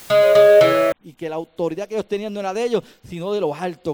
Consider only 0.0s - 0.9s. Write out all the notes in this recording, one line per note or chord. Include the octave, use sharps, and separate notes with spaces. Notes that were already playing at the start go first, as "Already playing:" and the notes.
G#3
C#5
G#3
E3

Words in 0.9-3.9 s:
Y que la autoridad que ellos tenían no era de ellos, sino de los altos.